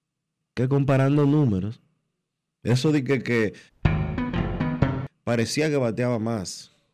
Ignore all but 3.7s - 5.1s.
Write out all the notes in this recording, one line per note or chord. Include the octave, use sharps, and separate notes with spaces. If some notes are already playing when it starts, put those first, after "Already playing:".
G#1 D#2 A2 C3
B3
F#1 A2 F3
D#3 B3
C3